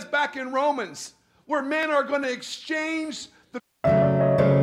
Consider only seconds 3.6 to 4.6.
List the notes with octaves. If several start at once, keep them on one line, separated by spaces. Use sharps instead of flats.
C#3 F#3 A3 D5 E5
D5 E5
C#5 D#5
C#3 F#3 A3 C5 D5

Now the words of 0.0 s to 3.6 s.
back in Romans, where men are going to exchange the